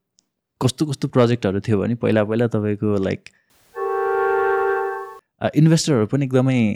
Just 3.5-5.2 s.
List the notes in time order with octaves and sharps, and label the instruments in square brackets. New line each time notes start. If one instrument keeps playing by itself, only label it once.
[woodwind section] G4 A4 A#4 G5 A5 C#6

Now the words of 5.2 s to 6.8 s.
इन्भेस्टरहरू पनि एकदमै